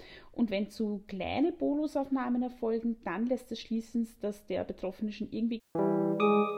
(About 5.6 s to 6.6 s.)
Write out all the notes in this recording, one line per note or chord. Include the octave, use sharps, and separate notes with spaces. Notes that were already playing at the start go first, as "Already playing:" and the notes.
E3 G3
G#3 D6 D#6